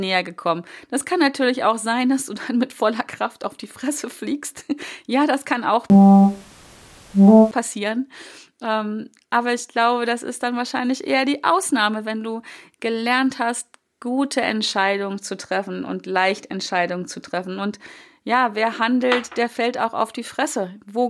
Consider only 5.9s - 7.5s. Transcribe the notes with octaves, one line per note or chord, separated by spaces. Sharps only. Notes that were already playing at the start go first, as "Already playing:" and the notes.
Already playing: G3
G3
A3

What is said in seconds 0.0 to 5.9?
näher gekommen. Das kann natürlich auch sein, dass du dann mit voller Kraft auf die Fresse fliegst. ja, das kann auch